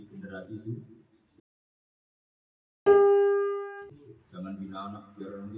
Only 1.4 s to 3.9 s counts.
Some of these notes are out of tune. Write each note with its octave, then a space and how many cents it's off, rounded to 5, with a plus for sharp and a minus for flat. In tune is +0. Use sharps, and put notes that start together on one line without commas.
G4 +40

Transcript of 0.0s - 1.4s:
generasi sujud.